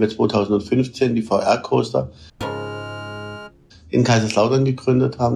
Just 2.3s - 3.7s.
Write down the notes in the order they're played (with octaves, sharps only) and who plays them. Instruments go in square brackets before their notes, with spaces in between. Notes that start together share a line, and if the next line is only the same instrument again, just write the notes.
[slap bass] G#2 [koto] C#3 F3 A#4 [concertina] G#3 F6